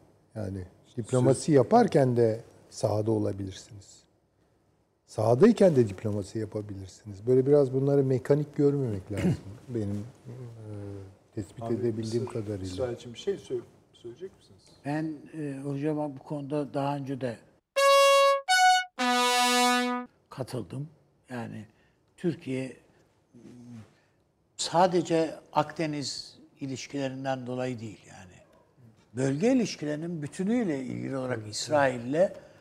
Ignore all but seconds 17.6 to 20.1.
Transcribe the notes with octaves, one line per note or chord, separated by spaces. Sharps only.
C#5
F#5
B3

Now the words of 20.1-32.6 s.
katıldım. Yani Türkiye sadece Akdeniz ilişkilerinden dolayı değil yani. Bölge ilişkilerinin bütünüyle ilgili olarak İsrail'le